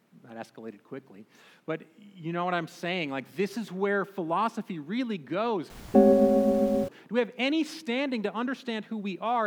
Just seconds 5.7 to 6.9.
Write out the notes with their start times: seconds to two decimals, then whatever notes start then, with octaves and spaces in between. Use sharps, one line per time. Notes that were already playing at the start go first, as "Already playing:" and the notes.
5.94 G#3 A3 C4 G4 C#5 F#5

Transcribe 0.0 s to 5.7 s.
that escalated quickly. But you know what I'm saying? Like, this is where philosophy really goes.